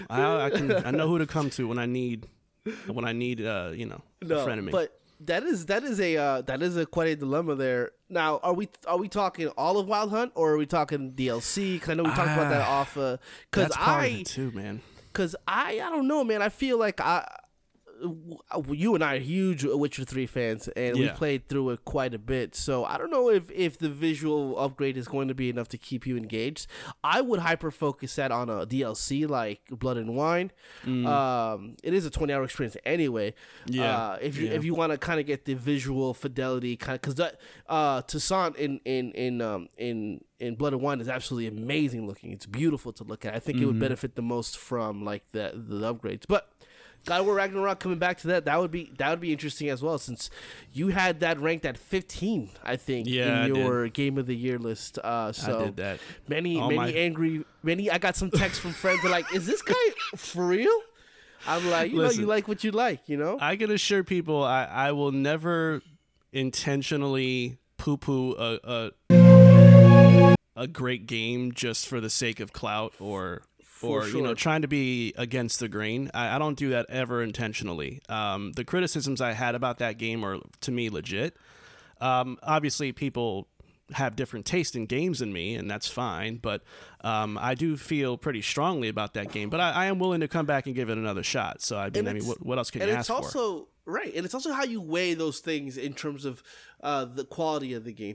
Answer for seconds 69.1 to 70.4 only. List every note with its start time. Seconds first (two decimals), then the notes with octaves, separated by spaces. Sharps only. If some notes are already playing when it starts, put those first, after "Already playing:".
Already playing: A#2 F3 C5
69.44 A#2 F3 C#5
69.80 G#5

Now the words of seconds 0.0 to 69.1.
I, I can. I know who to come to when I need when I need uh, you know a friend of me. But that is that is a uh, that is a quite a dilemma there. Now, are we are we talking all of Wild Hunt, or are we talking DLC? 'Cause I know we talked about that Ah, off. Because of I it too, man. because I I don't know, man. I feel like I. You and I are huge Witcher Three fans, and we played through it quite a bit. So I don't know if if the visual upgrade is going to be enough to keep you engaged. I would hyper focus that on a DLC like Blood and Wine. Um, it is a twenty hour experience anyway. Mm. Yeah, Uh, if you yeah. if you want to kind of get the visual fidelity, kind of because that uh, Toussaint in in in um in in Blood and Wine is absolutely amazing looking. It's beautiful to look at. I think it Mm-hmm. would benefit the most from like the the upgrades, but. God War Ragnarok coming back to that that would be that would be interesting as well since you had that ranked at 15 I think Yeah, in your game of the year list. Uh so I did that. many All many my- angry many I got some texts from friends that like is this guy for real? I'm like you know you like what you like you know? I can assure people I, I will never intentionally poo poo a, a